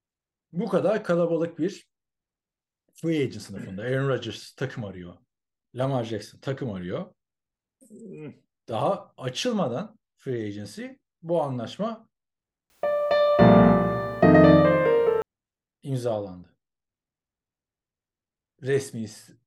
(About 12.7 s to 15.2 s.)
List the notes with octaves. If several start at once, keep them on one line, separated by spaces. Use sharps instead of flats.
D5
D5
C2 A#2 F3 A3 D5
F2 D#3 A3 D#5
D#5
D5
C5
A#4
A4